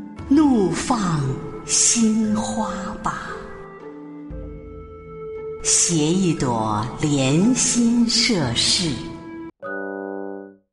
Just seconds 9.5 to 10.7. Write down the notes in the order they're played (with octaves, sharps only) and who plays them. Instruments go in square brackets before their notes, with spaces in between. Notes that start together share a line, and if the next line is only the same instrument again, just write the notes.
[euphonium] G2 [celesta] C#5 D#6 F#6